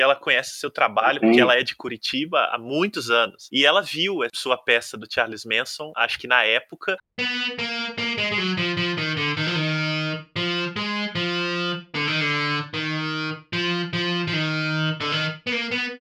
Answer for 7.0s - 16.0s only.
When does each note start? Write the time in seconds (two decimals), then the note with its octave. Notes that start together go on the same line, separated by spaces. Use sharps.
7.19 B3
7.59 A#3
7.98 A#3
8.18 G#3
8.32 G#3
8.38 F#3
8.58 F3
8.77 F3
8.98 D#3
9.17 D3
9.37 D#3
9.47 F3
9.55 D#3
10.36 F3
10.76 G#3
11.15 F3
11.95 D3
12.08 D#3
12.21 D3
12.74 D#3
13.53 F3
13.93 F3
14.28 F3
14.33 D#3
15.01 D3
15.12 D#3
15.47 B3
15.52 A#3
15.71 B3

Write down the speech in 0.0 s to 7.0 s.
ela conhece seu trabalho, Sim. porque ela é de Curitiba há muitos anos. E ela viu a sua peça do Charles Manson, acho que na época.